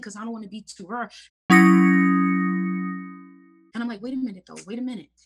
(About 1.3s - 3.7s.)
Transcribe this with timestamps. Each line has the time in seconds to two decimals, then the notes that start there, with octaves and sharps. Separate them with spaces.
1.50 F#3 C#4 E4 D#6 A#6 C#7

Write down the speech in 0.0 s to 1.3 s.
because I don't want to be too rough.